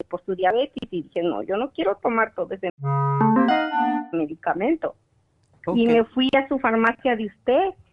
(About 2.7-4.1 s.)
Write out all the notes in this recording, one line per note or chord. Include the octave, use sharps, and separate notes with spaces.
C#3
A3
A#3 C4 G4
D#4 D#5 F5 F#5
A#3 B3 D4